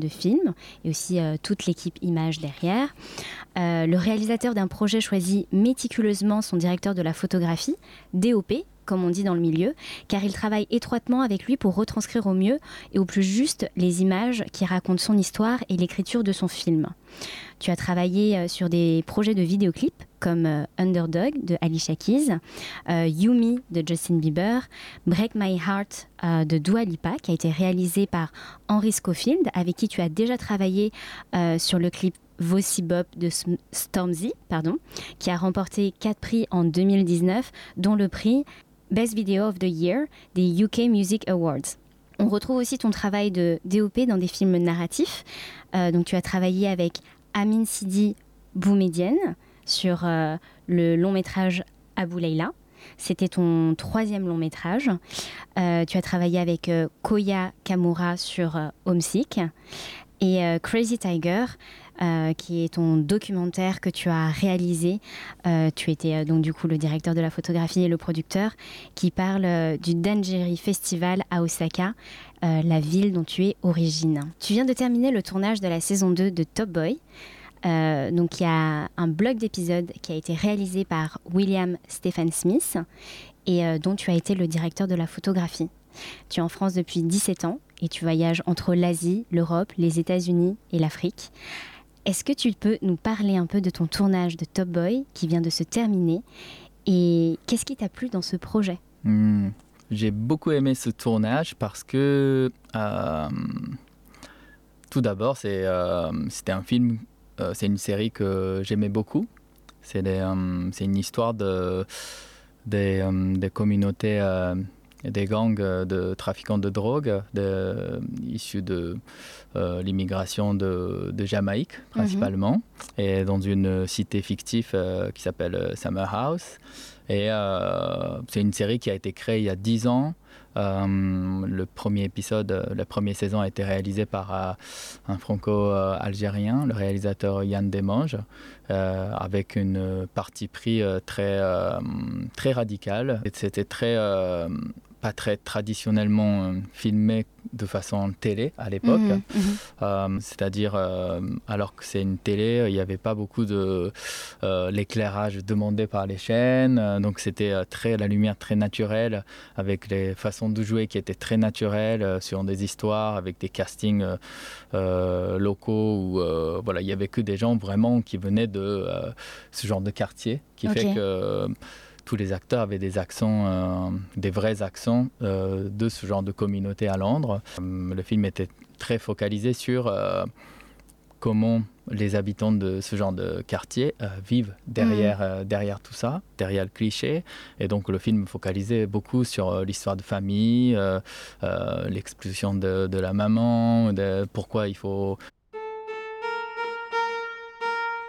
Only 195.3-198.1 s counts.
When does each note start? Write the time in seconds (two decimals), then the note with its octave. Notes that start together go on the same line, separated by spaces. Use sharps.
195.53 A4
195.88 A4
196.22 A#4
196.57 A#4
196.92 A#4
197.61 A#4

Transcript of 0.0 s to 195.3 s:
de film et aussi euh, toute l'équipe image derrière. Euh, le réalisateur d'un projet choisit méticuleusement son directeur de la photographie, DOP, comme on dit dans le milieu, car il travaille étroitement avec lui pour retranscrire au mieux et au plus juste les images qui racontent son histoire et l'écriture de son film. Tu as travaillé euh, sur des projets de vidéoclips comme euh, Underdog de Alicia Keys, euh, Yumi de Justin Bieber, Break My Heart de Dua Lipa qui a été réalisé par Henry Schofield avec qui tu as déjà travaillé sur le clip Vossi Bop de Stormzy, pardon, qui a remporté 4 prix en 2019, dont le prix Best Video of the Year des UK Music Awards. On retrouve aussi ton travail de DOP dans des films narratifs. Euh, donc tu as travaillé avec Amin Sidi Boumedienne sur euh, le long métrage Abu Leila. C'était ton troisième long métrage. Euh, tu as travaillé avec Koya Kamura sur Homesick et Crazy Tiger euh, qui est ton documentaire que tu as réalisé. Euh, tu étais euh, donc du coup le directeur de la photographie et le producteur, qui parle du Danjiri Festival à Osaka, la ville dont tu es origine. Tu viens de terminer le tournage de la saison 2 de Top Boy. donc il y a un blog d'épisodes qui a été réalisé par William Stephen Smith et dont tu as été le directeur de la photographie. Tu es en France depuis 17 ans et tu voyages entre l'Asie, l'Europe, les États-Unis et l'Afrique. Est-ce que tu peux nous parler un peu de ton tournage de Top Boy qui vient de se terminer et qu'est-ce qui t'a plu dans ce projet? Hmm. J'ai beaucoup aimé ce tournage parce que euh, tout d'abord euh, c'était un film, euh, c'est une série que j'aimais beaucoup. C'est une histoire de, des communautés des gangs euh, de trafiquants de drogue de, issus de euh, l'immigration de, de, Jamaïque principalement, et dans une cité fictive euh, qui s'appelle Summer House. Et c'est une série qui a été créée il y a 10 ans. le premier épisode, la première saison a été réalisée par un franco-algérien, le réalisateur Yann Demange, avec une partie pris très, très radicale. C'était très pas très traditionnellement euh, filmé de façon télé à l'époque. Mhm, mhm. Euh, c'est-à-dire, euh, alors que c'est une télé, il n'y avait pas beaucoup de l'éclairage demandé par les chaînes. donc c'était très la lumière très naturelle, avec les façons de jouer qui étaient très naturelles sur des histoires, avec des castings locaux où voilà, il y avait que des gens vraiment qui venaient de ce genre de quartier, qui fait que tous les acteurs avaient des accents, euh, des vrais accents euh, de ce genre de communauté à Londres. Euh, le film était très focalisé sur comment les habitants de ce genre de quartier euh, vivent derrière, mm. euh, derrière tout ça, derrière le cliché. Et donc le film focalisait beaucoup sur euh, l'histoire de famille, l'expulsion de, de, la maman, de pourquoi il faut,